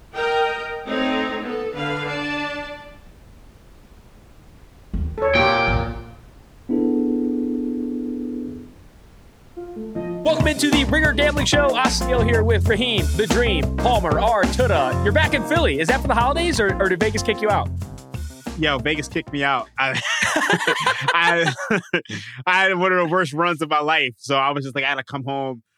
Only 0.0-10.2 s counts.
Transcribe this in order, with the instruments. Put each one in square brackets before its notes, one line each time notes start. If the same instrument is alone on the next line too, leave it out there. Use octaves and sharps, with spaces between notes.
[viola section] A#4 D#5 G5
A3 C4 D#4 A4 C#5
B3 A4
D3 B4 F5
D4 D5 A5
[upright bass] D#2
[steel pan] A4 C#5
[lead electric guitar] A#2 [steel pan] F4 G4 [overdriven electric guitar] G5
[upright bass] A#1 F2
[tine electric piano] B3 D4 E4 G#4 A4 B4
[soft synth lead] F4
A3
[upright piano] F3 [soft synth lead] D#5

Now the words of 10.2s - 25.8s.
Welcome into the Ringer Gambling Show. Austin here with Raheem, The Dream, Palmer, R. Tuda. You're back in Philly. Is that for the holidays or, or did Vegas kick you out? Yo, Vegas kicked me out. I, I, I had one of the worst runs of my life. So I was just like, I had to come home,